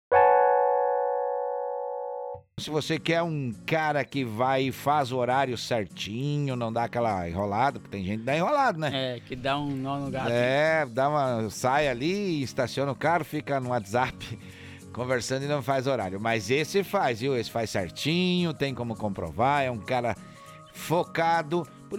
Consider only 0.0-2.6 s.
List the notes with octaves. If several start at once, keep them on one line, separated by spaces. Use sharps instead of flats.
B4 C#5 F#5 G#5 A5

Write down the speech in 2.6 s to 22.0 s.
se você quer um cara que vai e faz o horário certinho, não dá aquela enrolada, porque tem gente que dá enrolado, né? É, que dá um nó no gato. É, dá uma. sai ali, estaciona o carro, fica no WhatsApp conversando e não faz horário. Mas esse faz, viu? Esse faz certinho, tem como comprovar, é um cara focado. Por